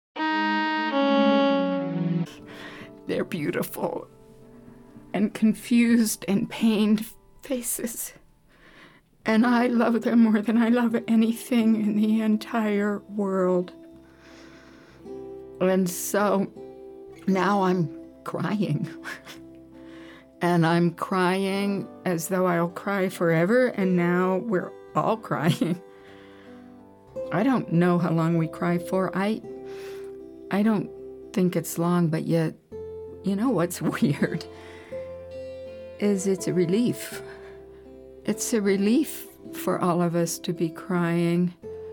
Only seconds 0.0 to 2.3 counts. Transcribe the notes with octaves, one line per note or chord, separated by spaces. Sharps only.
G#3 D#4
A3
G#3 C#4
F#3
E3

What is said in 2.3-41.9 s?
They're beautiful and confused and pained faces. And I love them more than I love anything in the entire world. And so now I'm crying. and I'm crying as though I'll cry forever, and now we're all crying. I don't know how long we cry for. I I don't think it's long, but yet you know what's weird? Is it's a relief. It's a relief for all of us to be crying.